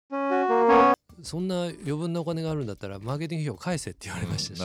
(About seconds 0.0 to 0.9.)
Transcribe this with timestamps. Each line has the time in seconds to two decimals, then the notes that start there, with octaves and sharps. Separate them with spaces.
0.12 C#4
0.31 F#4
0.49 A#3
0.68 B3 C#4 C#5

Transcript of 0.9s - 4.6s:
そんな余分なお金があるんだったらマーケティング費用返せって言われましたし、ね。